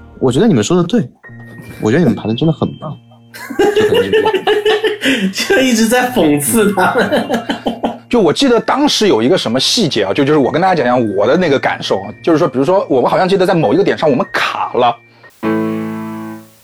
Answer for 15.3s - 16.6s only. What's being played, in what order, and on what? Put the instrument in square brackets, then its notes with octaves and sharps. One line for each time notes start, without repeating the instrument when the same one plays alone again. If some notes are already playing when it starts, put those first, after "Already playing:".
[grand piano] A2 E3 A3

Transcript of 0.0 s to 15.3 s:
我觉得你们说的对，我觉得你们盘的真的很棒，就可能是这样就一直在讽刺他们。就我记得当时有一个什么细节啊，就就是我跟大家讲讲我的那个感受啊，就是说，比如说我们好像记得在某一个点上我们卡了，